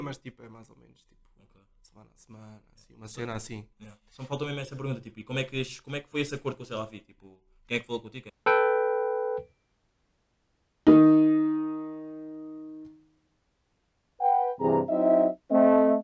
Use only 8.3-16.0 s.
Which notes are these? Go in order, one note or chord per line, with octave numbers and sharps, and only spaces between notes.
A4 B4 G5
D#3 D#4
B4 F#5 G5
G2 C3 E3 C4 G#4 A#5
F#3 C4 D#4 E4 D#5 E5
A3 C4 D#5 E5